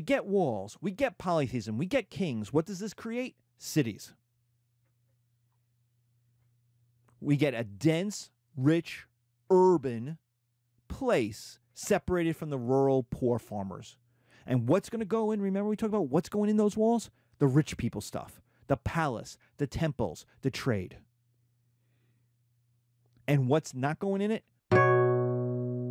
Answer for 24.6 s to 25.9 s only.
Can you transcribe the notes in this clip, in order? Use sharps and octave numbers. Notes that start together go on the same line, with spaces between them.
B2 C#5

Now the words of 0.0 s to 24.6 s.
get walls, we get polytheism, we get kings. What does this create? Cities we get a dense, rich, urban place separated from the rural, poor farmers. And what's going to go in? Remember, we talked about what's going in those walls? The rich people stuff, the palace, the temples, the trade. And what's not going in it?